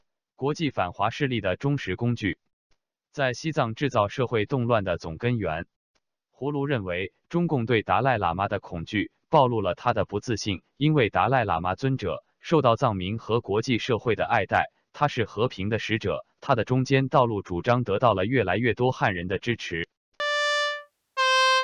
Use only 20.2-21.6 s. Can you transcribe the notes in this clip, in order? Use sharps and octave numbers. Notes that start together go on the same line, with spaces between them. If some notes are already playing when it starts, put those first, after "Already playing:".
Already playing: D5
C5